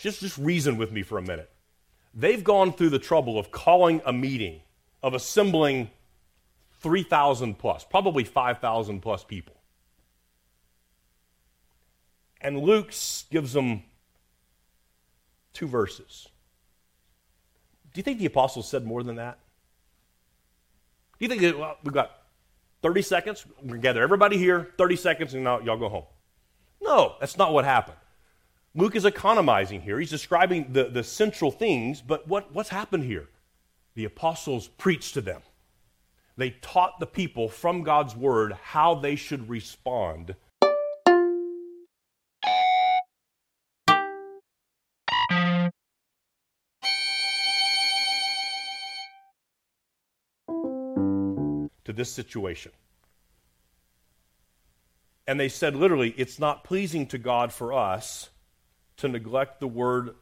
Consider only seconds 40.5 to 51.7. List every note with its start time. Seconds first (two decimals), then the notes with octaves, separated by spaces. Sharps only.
40.62 D5
41.06 F4
42.44 F#5 G#5
43.88 G4
45.09 A#5 B5
45.30 F3
46.83 G5 C#7
50.48 E4
50.64 C4
50.96 G2
51.37 D2